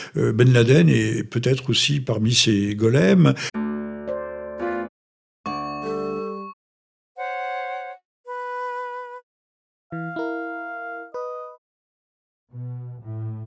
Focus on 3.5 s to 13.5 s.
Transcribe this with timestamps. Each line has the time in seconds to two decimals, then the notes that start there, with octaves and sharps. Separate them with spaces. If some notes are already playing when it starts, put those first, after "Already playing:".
3.54 D2
4.08 C5 D5
4.59 E2 F4 B4
5.46 D2 D5 C#6
5.83 G3 A4
7.16 C5 C#5 F#5
8.25 B4
9.92 E3 F5
10.16 E4 A#4
11.14 B4 D#5
12.52 B2
13.02 A2